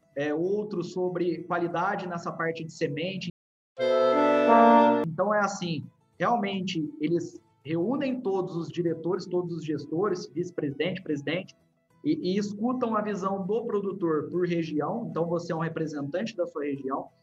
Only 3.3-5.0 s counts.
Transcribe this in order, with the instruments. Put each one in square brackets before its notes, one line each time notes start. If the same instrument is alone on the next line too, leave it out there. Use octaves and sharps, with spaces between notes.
[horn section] B2 A4 E5 [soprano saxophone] C5
[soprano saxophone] D4
[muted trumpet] A#3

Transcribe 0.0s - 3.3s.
é, outros sobre qualidade nessa parte de semente.